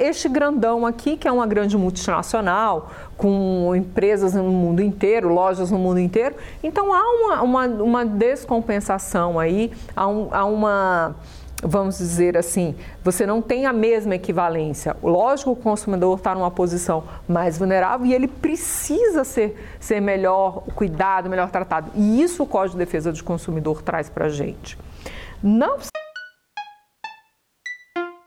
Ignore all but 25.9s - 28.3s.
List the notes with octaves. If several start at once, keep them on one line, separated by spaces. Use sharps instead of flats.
D#5
F#6
G#5
A5
B6
F4